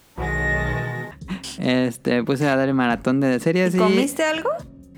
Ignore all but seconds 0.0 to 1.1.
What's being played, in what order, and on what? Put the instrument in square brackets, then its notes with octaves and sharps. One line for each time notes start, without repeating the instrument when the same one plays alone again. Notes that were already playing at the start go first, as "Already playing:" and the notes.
[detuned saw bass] B1 [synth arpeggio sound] B2 E3 [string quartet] D#3 G#3 A#6 [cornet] A5